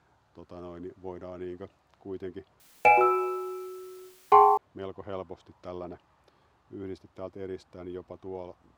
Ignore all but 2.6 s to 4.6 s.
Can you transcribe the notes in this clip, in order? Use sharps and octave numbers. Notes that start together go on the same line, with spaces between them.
B4 D#5 F#5 G#5 D7 E7
F#4 E6
G#4 F#5 G5 A5 C6 C#6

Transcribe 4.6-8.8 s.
melko helposti tällainen yhdiste täältä eristää, niin jopa tuolla